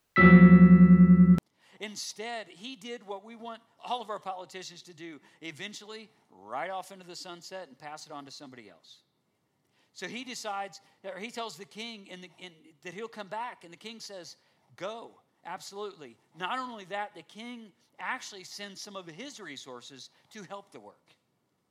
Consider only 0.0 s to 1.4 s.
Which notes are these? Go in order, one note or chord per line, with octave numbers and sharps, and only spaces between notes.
D#2 F3 F#3 E6 B6